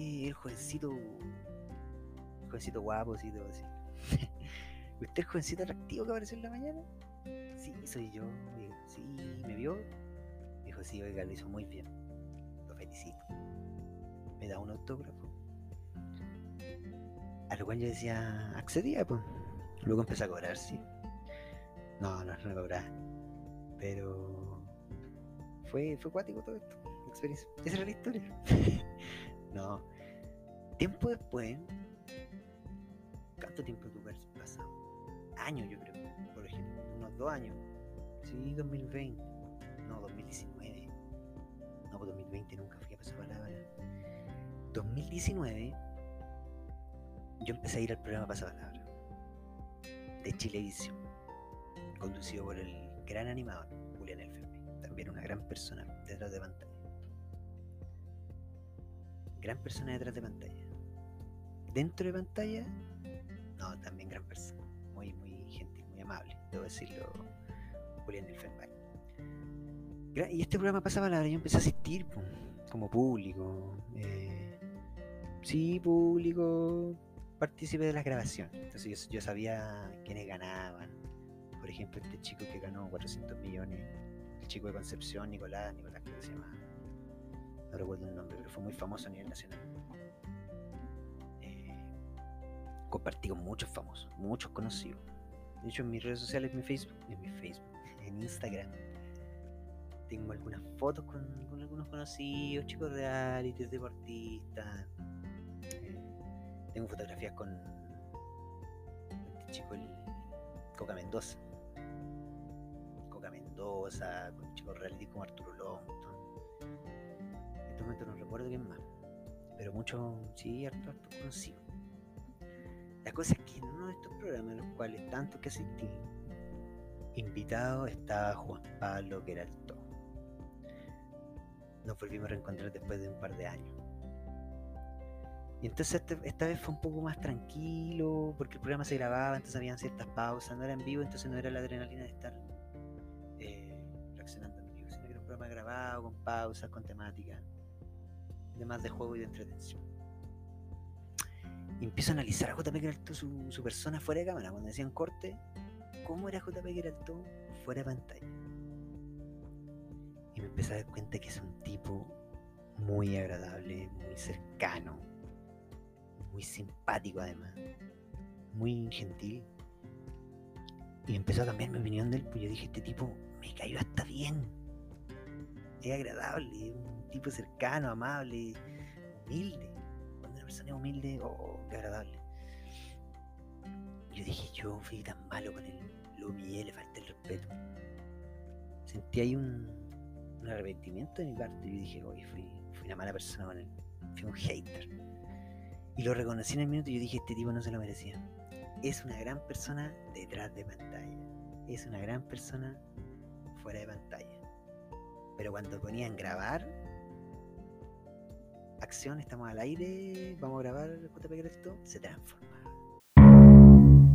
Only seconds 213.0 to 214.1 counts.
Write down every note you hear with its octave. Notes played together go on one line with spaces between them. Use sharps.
C#2